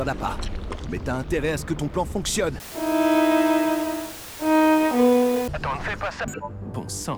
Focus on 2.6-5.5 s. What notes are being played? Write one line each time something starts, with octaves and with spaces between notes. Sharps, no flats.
D#4 E4
D#4
B3 B4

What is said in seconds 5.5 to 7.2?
Attends, ne fais pas ça. Bon sang,